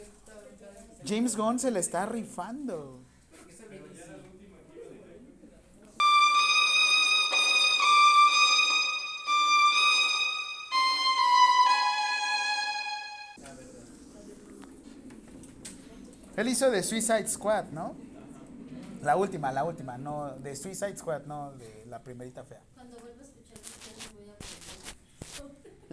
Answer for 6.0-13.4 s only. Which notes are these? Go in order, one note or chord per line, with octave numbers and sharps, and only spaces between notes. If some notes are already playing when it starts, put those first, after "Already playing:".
Already playing: D6
D#6
D#6
D6
D#6
D6
D#6
C6
B5
G#5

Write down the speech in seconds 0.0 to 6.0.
James Gunn se la está rifando.